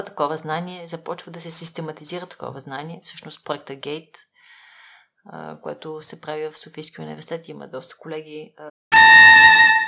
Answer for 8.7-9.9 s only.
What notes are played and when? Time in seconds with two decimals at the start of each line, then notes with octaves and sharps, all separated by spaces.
8.92 A5 A#6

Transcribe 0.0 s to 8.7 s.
такова знание, започва да се систематизира такова знание. Всъщност проекта Gate, което се прави в Софийския университет, има доста колеги